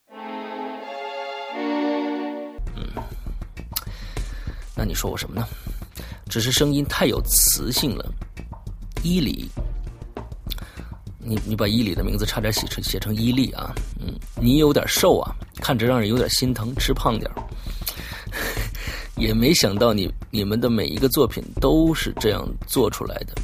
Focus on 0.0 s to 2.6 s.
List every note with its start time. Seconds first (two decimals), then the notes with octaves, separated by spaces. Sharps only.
0.11 A3 C4 D#4 G#4
0.81 G#4 C#5 F5 A5
1.52 A#3 D4 F#4